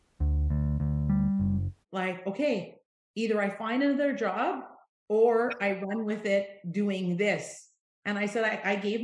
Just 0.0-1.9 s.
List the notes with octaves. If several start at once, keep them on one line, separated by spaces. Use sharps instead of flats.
D2
D2
D2
G3
F#1